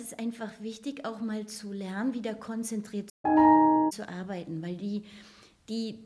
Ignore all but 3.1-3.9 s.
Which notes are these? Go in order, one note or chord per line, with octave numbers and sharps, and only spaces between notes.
D#4 G#5
A#5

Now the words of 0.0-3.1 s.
ist einfach wichtig, auch mal zu lernen, wieder konzentriert